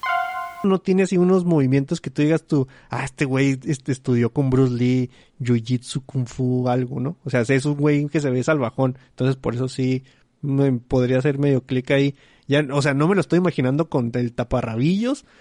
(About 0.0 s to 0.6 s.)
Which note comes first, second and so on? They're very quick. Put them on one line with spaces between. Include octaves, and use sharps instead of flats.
C6 F#5 F5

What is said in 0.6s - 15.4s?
No tiene así unos movimientos que tú digas tú, ah, este güey este, estudió con Bruce Lee, Jiu-Jitsu, Kung Fu, algo, ¿no? O sea, es un güey que se ve salvajón. Entonces, por eso sí, me podría hacer medio clic ahí. Ya, o sea, no me lo estoy imaginando con el taparrabillos,